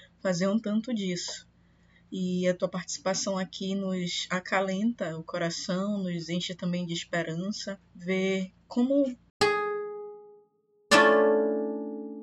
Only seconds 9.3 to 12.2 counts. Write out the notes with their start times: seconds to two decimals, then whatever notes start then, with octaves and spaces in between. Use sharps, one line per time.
9.41 G#4
10.91 A3 C#4 D4 E4 F4 D5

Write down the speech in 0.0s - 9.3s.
fazer um tanto disso. E a tua participação aqui nos acalenta o coração, nos enche também de esperança, ver como